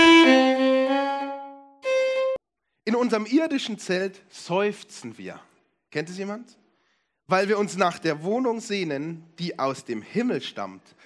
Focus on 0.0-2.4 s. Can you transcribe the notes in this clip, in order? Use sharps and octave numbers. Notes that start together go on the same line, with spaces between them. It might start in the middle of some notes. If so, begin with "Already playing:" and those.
Already playing: E4
C4
C4
C#4
C5